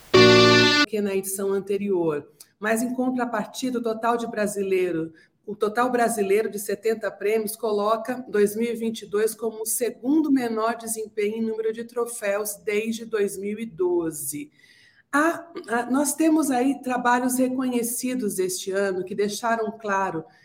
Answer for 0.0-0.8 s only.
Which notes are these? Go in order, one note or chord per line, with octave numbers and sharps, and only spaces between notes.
A#1 A#3 D4 F#4 D5